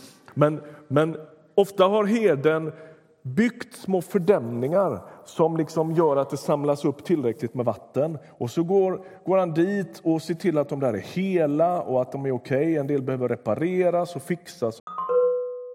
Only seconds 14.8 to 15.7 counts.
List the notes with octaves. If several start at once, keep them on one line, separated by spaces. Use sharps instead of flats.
D#6
C6
B4